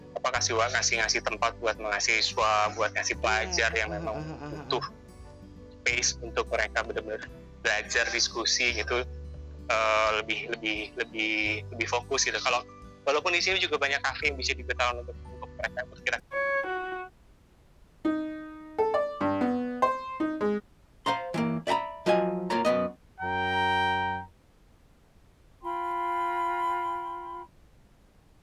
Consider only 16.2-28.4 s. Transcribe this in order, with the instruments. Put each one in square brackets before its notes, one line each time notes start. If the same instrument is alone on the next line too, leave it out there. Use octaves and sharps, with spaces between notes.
[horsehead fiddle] C#5
F#4
[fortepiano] D#4
A4
D5
G2
B3
C5
D#4
G#3
[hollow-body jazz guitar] C5 F5 A#5 C6
E3 G#3 A#3
D5 E5 G5 A#5 B5
F3 F#3 D#5 F5 G#5
A#3 F4 A#4 C#5 A#5
F#2 C3 B3 D#5
[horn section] F#2 G5 A#5
[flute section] F4 G5 B5 C6